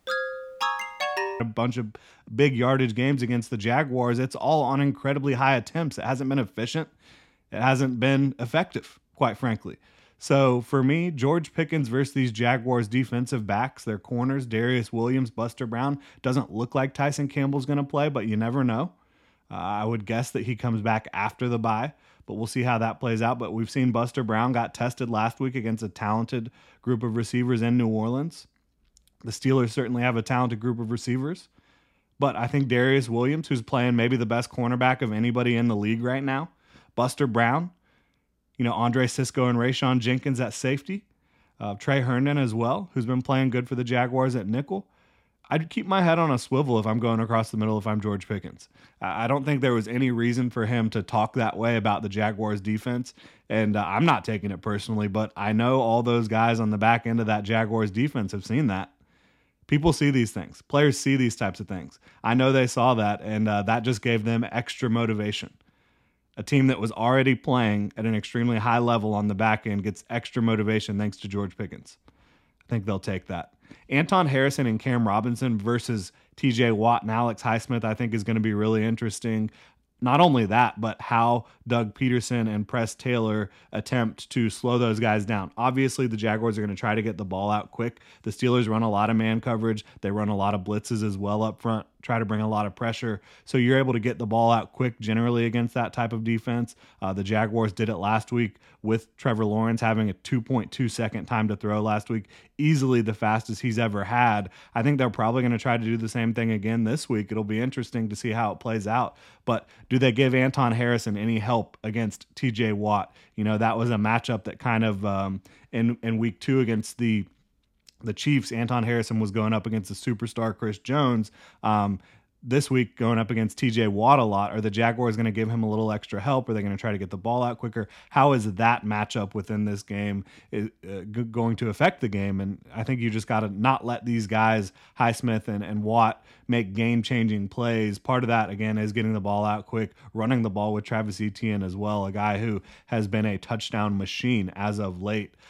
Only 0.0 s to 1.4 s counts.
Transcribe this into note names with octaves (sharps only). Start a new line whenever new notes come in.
C5 D#6 F6 G#6
G#5 A#5 C#6 D#6 E6 G#6
C7 F7
D5 F#5 C#6 G#6 E7 F7
G4 A#5 B5 A6 A#6 D#7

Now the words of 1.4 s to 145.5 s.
a bunch of big yardage games against the Jaguars. It's all on incredibly high attempts. It hasn't been efficient, it hasn't been effective, quite frankly. So for me, George Pickens versus these Jaguars defensive backs, their corners, Darious Williams, Buster Brown, doesn't look like Tyson Campbell's going to play, but you never know. Uh, I would guess that he comes back after the bye, but we'll see how that plays out. But we've seen Buster Brown got tested last week against a talented group of receivers in New Orleans. The Steelers certainly have a talented group of receivers. But I think Darious Williams, who's playing maybe the best cornerback of anybody in the league right now, Buster Brown, you know, Andre Cisco and Rayshawn Jenkins at safety, uh, Tre Herndon as well, who's been playing good for the Jaguars at nickel. I'd keep my head on a swivel if I'm going across the middle if I'm George Pickens. I don't think there was any reason for him to talk that way about the Jaguars defense. And uh, I'm not taking it personally, but I know all those guys on the back end of that Jaguars defense have seen that. People see these things, players see these types of things. I know they saw that, and uh, that just gave them extra motivation a team that was already playing at an extremely high level on the back end gets extra motivation thanks to George Pickens. I think they'll take that. Anton Harrison and Cam Robinson versus TJ Watt and Alex Highsmith, I think, is going to be really interesting not only that, but how Doug Pederson and Press Taylor attempt to slow those guys down. Obviously, the Jaguars are going to try to get the ball out quick. The Steelers run a lot of man coverage, they run a lot of blitzes as well up front, try to bring a lot of pressure. So you're able to get the ball out quick generally against that type of defense. Uh, the Jaguars did it last week with Trevor Lawrence having a 2.2 second time to throw last week, easily the fastest he's ever had. I think they're probably going to try to do the same thing again this week. It'll be interesting to see how it plays out. But do they give Anton Harrison any help against TJ Watt? You know, that was a matchup that kind of um, in in week two against the the Chiefs. Anton Harrison was going up against the superstar Chris Jones. Um, this week going up against TJ Watt a lot. Are the Jaguars going to give him a little extra help? Are they going to try to get the ball out quicker? How is that matchup within this game uh, going to affect the game? And I think you just got to not let these guys, Highsmith and, and Watt, make game changing plays. Part of that, again, is getting the ball out quick, running the ball with Travis Etienne as well, a guy who has been a touchdown machine as of late.